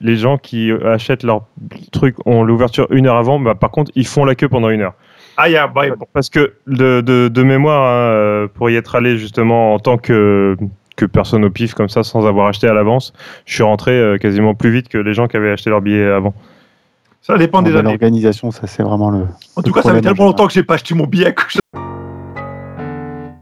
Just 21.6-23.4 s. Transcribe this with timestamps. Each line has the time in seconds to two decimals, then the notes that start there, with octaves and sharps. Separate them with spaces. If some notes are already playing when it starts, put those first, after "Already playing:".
21.74 F#1 F#2 F4 A#5 D6
22.35 F#1 C#5 G#5 D#6 B6
22.77 E2 D3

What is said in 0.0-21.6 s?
Les gens qui achètent leur truc ont l'ouverture une heure avant, bah, par contre ils font la queue pendant une heure. Ah, yeah, bah, Parce que de, de, mémoire, hein, euh, pour y être allé justement en tant que, que personne au pif comme ça, sans avoir acheté à l'avance, je suis rentré euh, quasiment plus vite que les gens qui avaient acheté leur billet avant. Ça dépend des années. L'organisation, ça c'est vraiment le. En tout cas, ça fait tellement longtemps que j'ai pas acheté mon billet que je